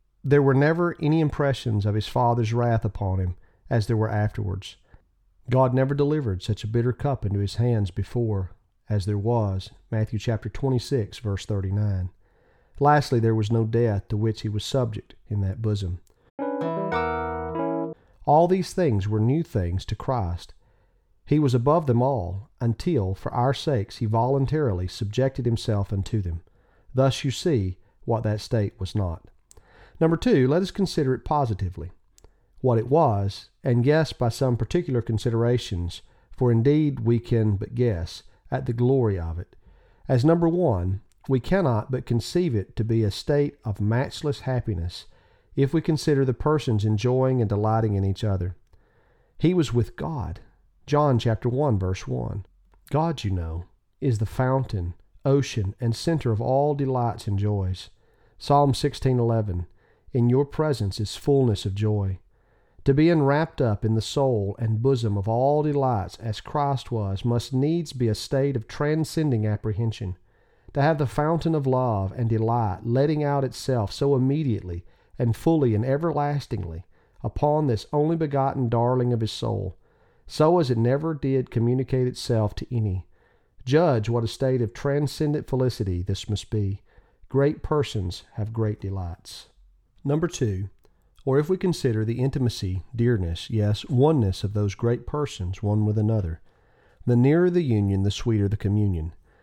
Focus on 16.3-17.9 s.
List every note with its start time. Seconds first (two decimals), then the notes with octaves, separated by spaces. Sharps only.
16.39 C#4 D4 B4
16.61 E3
16.77 G3
16.92 E2 A#4 F#5 D6 E6
17.55 C#4 E4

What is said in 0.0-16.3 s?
there were never any impressions of his father's wrath upon him as there were afterwards. God never delivered such a bitter cup into his hands before as there was. Matthew chapter 26, verse 39. Lastly, there was no death to which he was subject in that bosom.